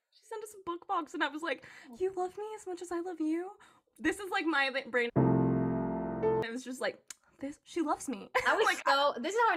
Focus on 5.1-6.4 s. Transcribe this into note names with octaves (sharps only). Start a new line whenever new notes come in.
C2 C3 F3 A3
A4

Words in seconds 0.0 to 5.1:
She sent us a book box, and I was like, "You love me as much as I love you." This is like my brain.